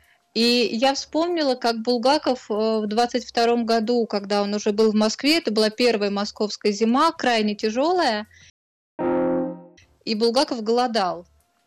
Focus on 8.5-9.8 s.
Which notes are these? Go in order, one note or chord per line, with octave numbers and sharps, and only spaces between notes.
F3 C4 D#4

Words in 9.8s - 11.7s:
и Булгаков голодал.